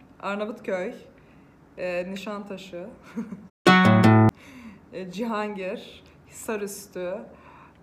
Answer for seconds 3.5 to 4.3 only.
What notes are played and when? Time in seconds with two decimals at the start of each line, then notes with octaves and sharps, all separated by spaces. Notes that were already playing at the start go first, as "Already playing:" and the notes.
3.67 F#3 F#4
3.85 A2
4.04 A2